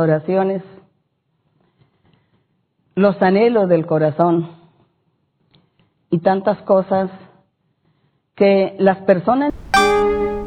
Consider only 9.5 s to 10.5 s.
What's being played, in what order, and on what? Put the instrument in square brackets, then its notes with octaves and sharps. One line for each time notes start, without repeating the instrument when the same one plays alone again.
[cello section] G#3 D4 G#4 [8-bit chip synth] G5 D6